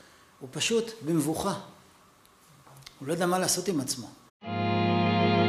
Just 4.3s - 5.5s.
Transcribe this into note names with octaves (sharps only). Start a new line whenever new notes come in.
G#2 F3 A#3 F4 G#4